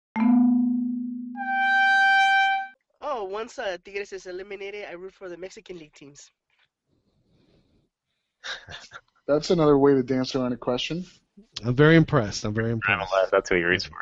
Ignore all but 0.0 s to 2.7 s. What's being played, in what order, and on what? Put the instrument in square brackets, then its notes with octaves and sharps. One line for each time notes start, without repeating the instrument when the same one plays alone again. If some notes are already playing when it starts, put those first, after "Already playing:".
[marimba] A3 B3
[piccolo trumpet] G5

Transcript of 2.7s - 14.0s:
Oh, once uh, Tigres is eliminated, I root for the Mexican league teams. that's another way to dance around a question. I'm very impressed. I'm very impressed. alive. That's who he roots for.